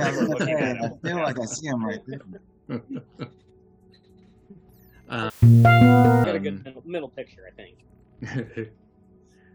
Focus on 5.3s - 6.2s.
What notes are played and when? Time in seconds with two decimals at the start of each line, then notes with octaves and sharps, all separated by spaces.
5.42 A#2
5.65 F5
5.81 B3
6.05 A#4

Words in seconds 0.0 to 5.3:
I Yeah, think we're looking at I feel like I see him right there. I